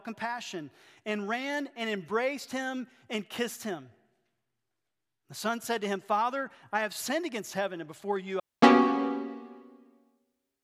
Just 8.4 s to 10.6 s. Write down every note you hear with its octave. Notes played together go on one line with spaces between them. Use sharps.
A#3 B3 C#4 F#4 G4